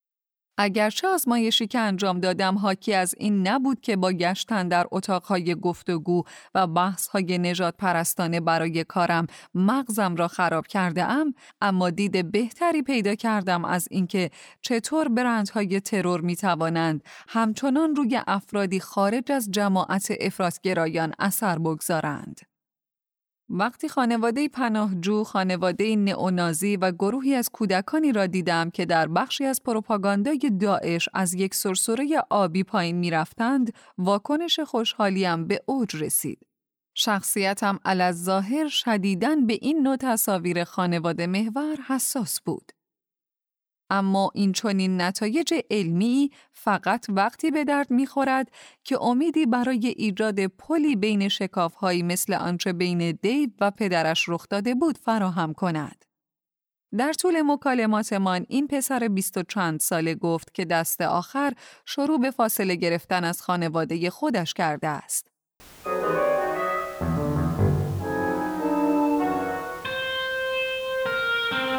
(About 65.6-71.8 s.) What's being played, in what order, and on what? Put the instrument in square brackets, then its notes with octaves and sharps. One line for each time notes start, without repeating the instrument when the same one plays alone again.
[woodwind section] F2 F#3 D#6
D#2 G#2 E3
C4 C#5 D5
D#4 F#4
F#3 D#5 E5
[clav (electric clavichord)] E2
D3
E2
G1
[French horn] F2 [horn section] F#3 D#4 E4 [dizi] G#5
[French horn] D4 [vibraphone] A#4 [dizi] A5
[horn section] F#2 E3 F#4 [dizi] F#5
[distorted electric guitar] C5
A#4
C4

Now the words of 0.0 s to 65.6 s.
اگرچه آزمایشی که انجام دادم حاکی از این نبود که با گشتن در اتاقهای گفتگو و بحثهای نجات پرستانه برای کارم مغزم را خراب کرده ام اما دید بهتری پیدا کردم از اینکه چطور برندهای ترور می توانند همچنان روی افرادی خارج از جماعت افرادگرایان اثر بگذارند. وقتی خانواده پناهجو، خانواده نئونازی و گروهی از کودکانی را دیدم که در بخشی از پروپاگاندای داعش از یک سرسره آبی پایین می‌رفتند، واکنش خوشحالیم به اوج رسید. شخصیتم ظاهر شدیداً به این نوع تصاویر خانواده محور حساس بود. اما این چنین نتایج علمی فقط وقتی به درد می‌خورد که امیدی برای ایجاد پلی بین شکافهایی مثل آنچه بین دیو و پدرش رخ داده بود فراهم کند. در طول مکالماتمان این پسر بیست و چند ساله گفت که دست آخر شروع به فاصله گرفتن از خانواده خودش کرده است.